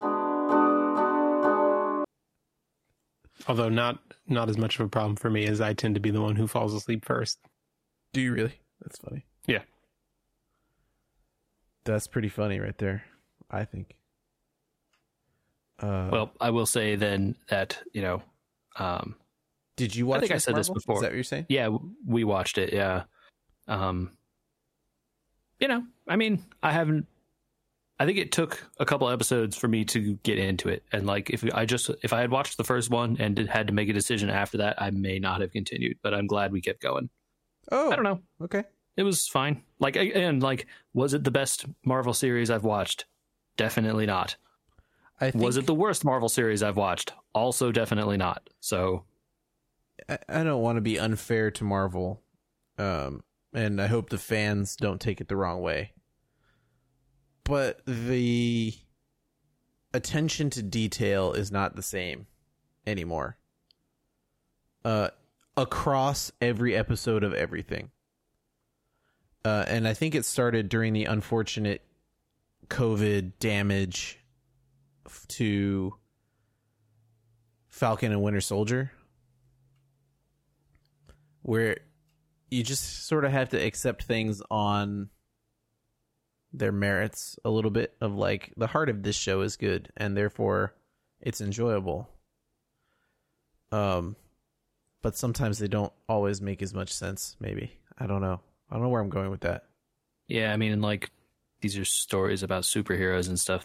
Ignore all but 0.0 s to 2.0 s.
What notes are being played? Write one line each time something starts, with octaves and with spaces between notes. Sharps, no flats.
G#3 B3 D4 F#4
G#3 B3 D4 F#4
G#3 B3 D4 F#4
G#3 B3 D4 F#4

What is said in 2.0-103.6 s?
Although not not as much of a problem for me as I tend to be the one who falls asleep first. do you really that's funny Yeah. that's pretty funny right there i think uh well, I will say then that you know, um, did you watch I think I said this before. is that what you're saying yeah, we watched it. Yeah, um, you know, I mean, I haven't. I think it took a couple episodes for me to get into it, and like if I just if I had watched the first one and had to make a decision after that, I may not have continued. But I'm glad we kept going. oh I don't know. okay It was fine. Like and like, was it the best Marvel series I've watched? Definitely not. I think Was it the worst Marvel series I've watched? Also, definitely not. So I, I don't want to be unfair to Marvel, um, and I hope the fans don't take it the wrong way. But the attention to detail is not the same anymore. Uh, across every episode of everything. Uh, and I think it started during the unfortunate COVID damage f- to Falcon and Winter Soldier where you just sort of have to accept things on their merits a little bit of like the heart of this show is good and therefore it's enjoyable. Um, but sometimes they don't always make as much sense. Maybe I don't know. I don't know where I'm going with that. Yeah, I mean, like these are stories about superheroes and stuff.